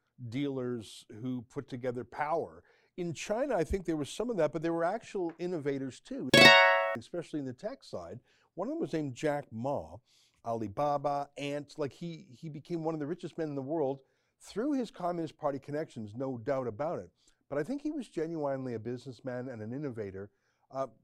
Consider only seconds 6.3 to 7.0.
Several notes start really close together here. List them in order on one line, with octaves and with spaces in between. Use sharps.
C#5 E5 F#5 A#5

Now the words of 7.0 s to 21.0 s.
especially in the tech side. One of them was named Jack Ma, Alibaba, Ant. Like he he became one of the richest men in the world through his Communist Party connections, no doubt about it. But I think he was genuinely a businessman and an innovator. Uh,